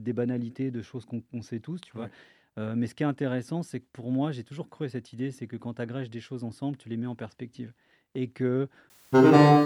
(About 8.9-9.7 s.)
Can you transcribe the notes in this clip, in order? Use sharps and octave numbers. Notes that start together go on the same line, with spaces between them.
C3
D#3
D3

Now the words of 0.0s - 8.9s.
des banalités, de choses qu'on sait tous, tu vois. Euh, mais ce qui est intéressant, c'est que pour moi, j'ai toujours cru à cette idée, c'est que quand tu agrèges des choses ensemble, tu les mets en perspective. Et que